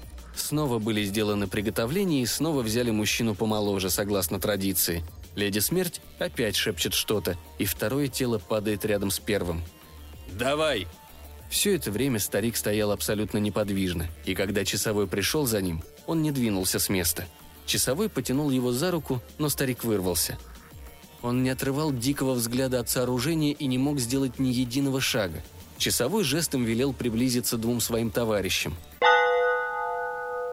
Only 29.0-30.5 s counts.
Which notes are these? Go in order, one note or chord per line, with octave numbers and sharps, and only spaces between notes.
B4 F5 G#5 A5 D#6 F#6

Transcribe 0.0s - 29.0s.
Снова были сделаны приготовления и снова взяли мужчину помоложе, согласно традиции. Леди Смерть опять шепчет что-то, и второе тело падает рядом с первым. «Давай!» Все это время старик стоял абсолютно неподвижно, и когда часовой пришел за ним, он не двинулся с места. Часовой потянул его за руку, но старик вырвался. Он не отрывал дикого взгляда от сооружения и не мог сделать ни единого шага. Часовой жестом велел приблизиться двум своим товарищам.